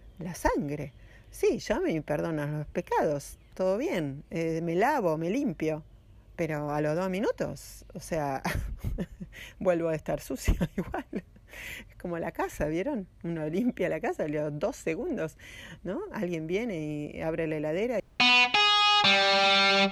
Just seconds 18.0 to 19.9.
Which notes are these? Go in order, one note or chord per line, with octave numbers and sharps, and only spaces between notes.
B3
G#4
G3